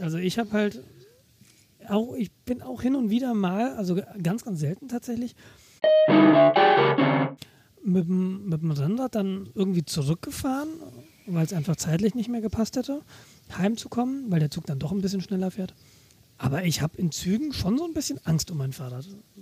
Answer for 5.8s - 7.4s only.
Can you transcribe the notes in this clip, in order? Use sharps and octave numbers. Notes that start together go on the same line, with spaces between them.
D#5
D3 G3 B3 C#4 D#4 E4
D3 E5
F4 G4 G#4 D5 G5
C#3 G4 A4 A#4
D3 C4 C#4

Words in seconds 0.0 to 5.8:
Also ich habe halt auch, ich bin auch hin und wieder mal, also ganz, ganz selten tatsächlich,